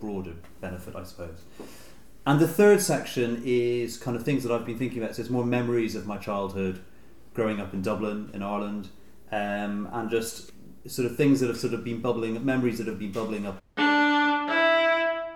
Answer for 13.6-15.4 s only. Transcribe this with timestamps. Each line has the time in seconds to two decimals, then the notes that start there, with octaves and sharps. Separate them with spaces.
13.78 D4
14.48 E4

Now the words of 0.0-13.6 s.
broader benefit, I suppose? And the third section is kind of things that I've been thinking about. So it's more memories of my childhood, growing up in Dublin, in Ireland, um, and just sort of things that have sort of been bubbling, memories that have been bubbling up